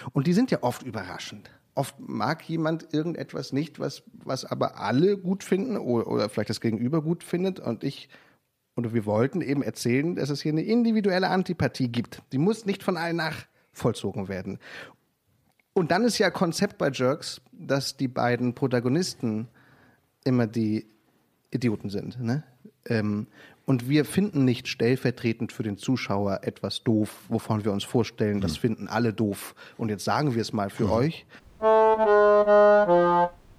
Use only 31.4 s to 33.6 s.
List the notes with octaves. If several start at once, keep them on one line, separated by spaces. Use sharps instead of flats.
A3
A3
G#3
G#3
F3